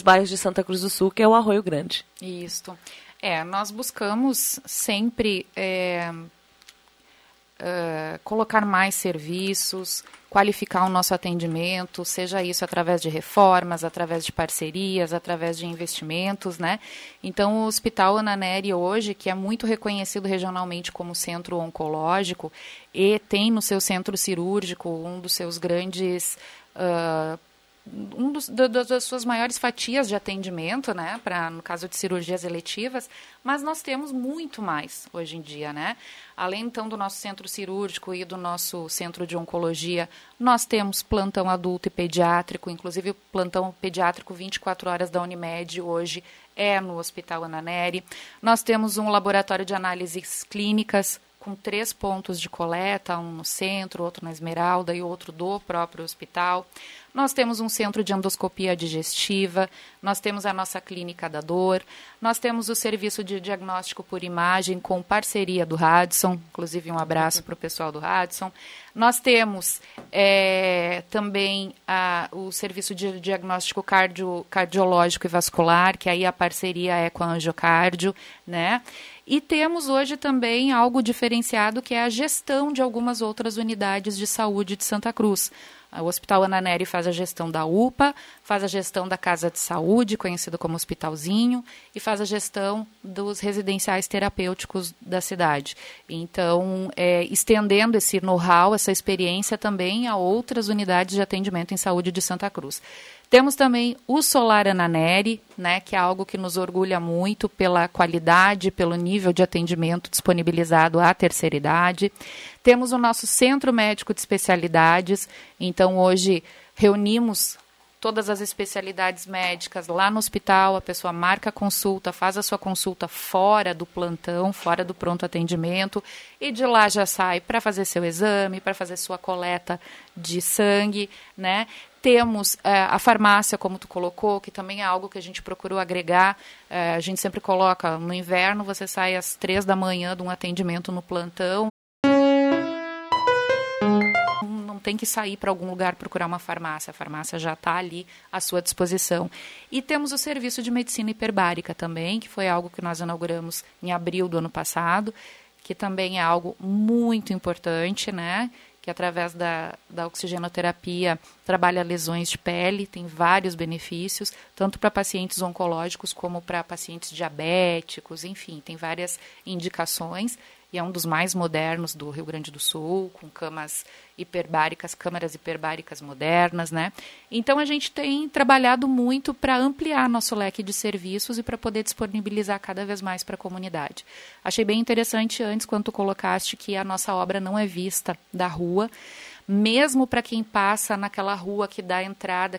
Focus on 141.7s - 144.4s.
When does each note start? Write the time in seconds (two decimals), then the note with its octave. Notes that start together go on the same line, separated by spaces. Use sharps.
142.04 C#4
142.52 E4
143.12 B5
143.27 B4
143.49 C5
143.81 G#3
144.01 C7
144.15 F5
144.27 C6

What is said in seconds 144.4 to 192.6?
não tem que sair para algum lugar procurar uma farmácia. A farmácia já está ali à sua disposição. E temos o serviço de medicina hiperbárica também, que foi algo que nós inauguramos em abril do ano passado, que também é algo muito importante, né? Que através da, da oxigenoterapia trabalha lesões de pele, tem vários benefícios, tanto para pacientes oncológicos como para pacientes diabéticos, enfim, tem várias indicações e é um dos mais modernos do Rio Grande do Sul, com camas hiperbáricas, câmaras hiperbáricas modernas, né? Então a gente tem trabalhado muito para ampliar nosso leque de serviços e para poder disponibilizar cada vez mais para a comunidade. Achei bem interessante antes quando tu colocaste que a nossa obra não é vista da rua, mesmo para quem passa naquela rua que dá entrada,